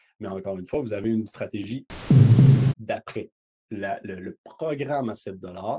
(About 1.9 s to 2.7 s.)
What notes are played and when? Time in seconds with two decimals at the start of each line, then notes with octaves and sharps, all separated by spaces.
2.10 C3
2.18 A2
2.39 C3